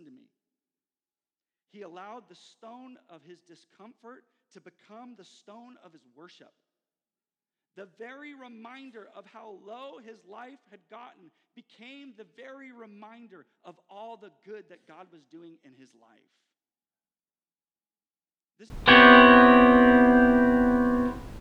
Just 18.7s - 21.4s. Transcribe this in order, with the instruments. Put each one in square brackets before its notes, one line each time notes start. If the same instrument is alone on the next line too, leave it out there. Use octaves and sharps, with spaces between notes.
[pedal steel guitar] B3 C4 E4 G4 C#5